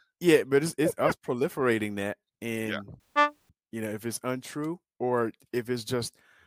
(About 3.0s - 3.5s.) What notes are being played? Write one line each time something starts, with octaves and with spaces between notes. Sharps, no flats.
D4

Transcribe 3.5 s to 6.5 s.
you know, if it's untrue or if it's just